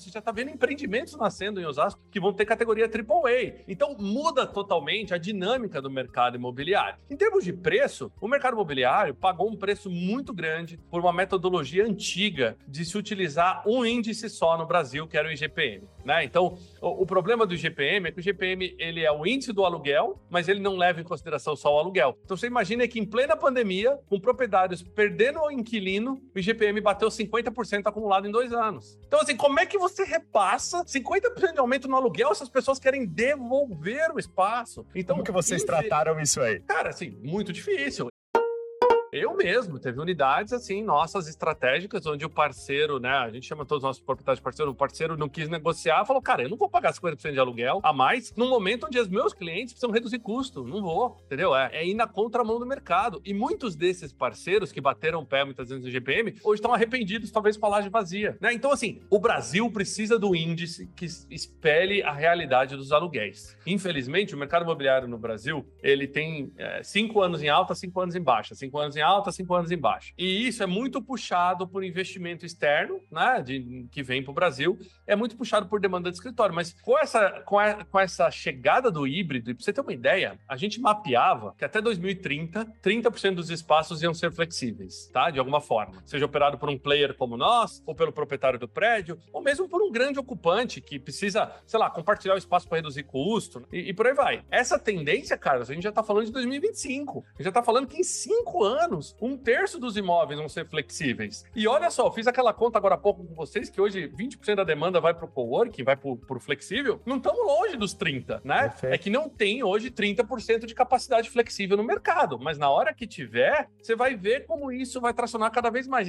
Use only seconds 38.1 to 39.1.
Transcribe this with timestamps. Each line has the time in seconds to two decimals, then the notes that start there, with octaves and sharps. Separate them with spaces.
38.35 A#4
38.82 B4
38.90 A#4